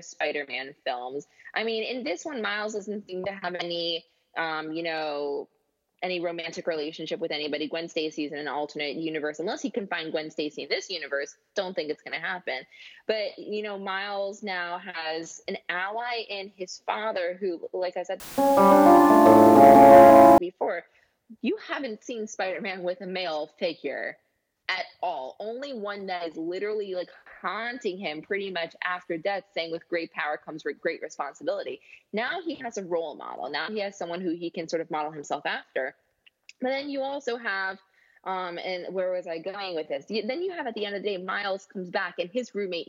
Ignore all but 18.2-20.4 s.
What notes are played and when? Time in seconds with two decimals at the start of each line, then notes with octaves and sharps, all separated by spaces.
18.38 C#4
18.57 G3
18.71 D4
18.85 F4
19.10 A3
19.25 A2
19.55 C#3
19.75 C#4
19.90 F4
20.08 E4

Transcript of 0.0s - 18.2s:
Spider-Man films. I mean, in this one, Miles doesn't seem to have any, um, you know, any romantic relationship with anybody. Gwen Stacy's in an alternate universe, unless he can find Gwen Stacy in this universe. Don't think it's going to happen. But you know, Miles now has an ally in his father, who, like I said